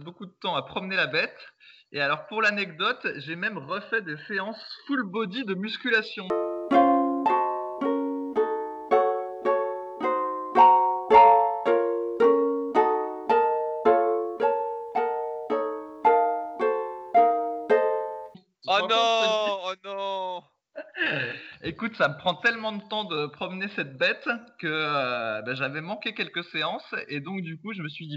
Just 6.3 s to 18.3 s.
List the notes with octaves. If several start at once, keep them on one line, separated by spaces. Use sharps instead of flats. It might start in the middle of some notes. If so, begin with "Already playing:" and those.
Already playing: F4 A4 D#5
C#4 F4 C5 F5
F#4 C5 D#5 A5
C#4 F#4 A#4
D#4 F#4 A4
F#4 A4 C#5 F#5
F#4 A4 C#5
D#4 F#4 C5
F#4 C5 F#5 A#5
A4 C#5 F5 A#5
F4 A#4 C#5
C#4 F#4 A#4
D#4 F#4 A4 D#5
A#4 D#5 A5
F4 A4 C#5
A#4 C#5 A5
A#4 D#5 F#5 A5
D#4 A4 C#5
D#4 A#4 F5 A5
F#4 A4 C5
D#4 A#4 F5
A4 C5 D#5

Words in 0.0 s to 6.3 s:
beaucoup de temps à promener la bête. Et alors pour l'anecdote, j'ai même refait des séances full body de musculation.